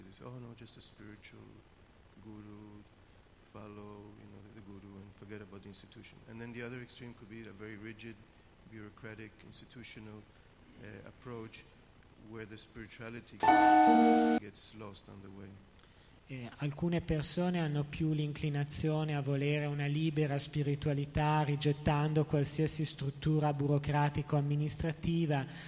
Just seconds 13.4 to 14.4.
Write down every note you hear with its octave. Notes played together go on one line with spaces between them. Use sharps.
A5
D#4 F#5
A#3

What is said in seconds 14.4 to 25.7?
gets lost on the way. E alcune persone hanno più l'inclinazione a volere una libera spiritualità rigettando qualsiasi struttura burocratico-amministrativa,